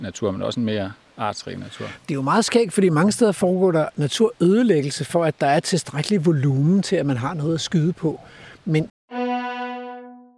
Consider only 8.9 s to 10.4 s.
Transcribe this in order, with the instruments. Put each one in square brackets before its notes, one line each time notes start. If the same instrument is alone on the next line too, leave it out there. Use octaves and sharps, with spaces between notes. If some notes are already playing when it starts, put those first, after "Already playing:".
[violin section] B3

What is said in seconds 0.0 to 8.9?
natur, men også en mere artsrig natur. Det er jo meget skægt, fordi mange steder foregår der naturødelæggelse for, at der er tilstrækkelig volumen til, at man har noget at skyde på. Men